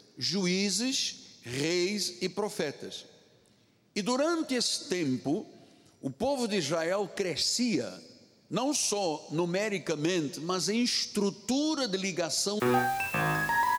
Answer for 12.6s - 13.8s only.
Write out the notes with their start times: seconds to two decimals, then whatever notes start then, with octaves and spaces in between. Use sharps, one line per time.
12.62 B2
12.74 G5
13.00 E7
13.14 G#1
13.35 G#6
13.49 A#5
13.63 B5